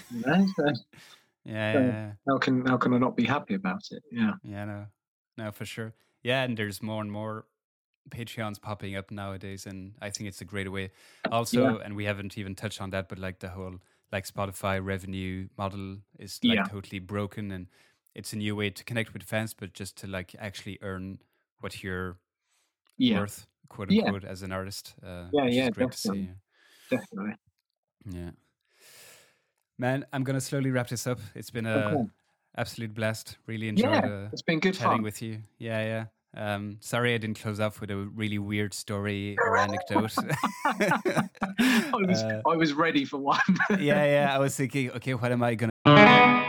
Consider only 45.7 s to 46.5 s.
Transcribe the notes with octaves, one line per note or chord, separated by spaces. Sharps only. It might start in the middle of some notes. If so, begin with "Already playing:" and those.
D3
G#3
B3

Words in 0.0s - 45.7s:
You know? So yeah, so- yeah, yeah. how can how can I not be happy about it? Yeah. Yeah, no, no, for sure. Yeah, and there's more and more Patreons popping up nowadays, and I think it's a great way. Also, and we haven't even touched on that, but like the whole like Spotify revenue model is like Yeah. totally broken, and it's a new way to connect with fans, but just to like actually earn what you're Yeah. worth, quote Yeah. unquote, as an artist. Uh, Yeah, yeah, is great to see. definitely. Definitely. Yeah, man, I'm gonna slowly wrap this up. It's been a Okay. absolute blast. Really enjoyed. Yeah, uh, it's been good chatting fun. with you. Yeah, yeah. Um, sorry I didn't close off with a really weird story or anecdote. I was Uh, I was ready for one. yeah, yeah. I was thinking, okay, what am I going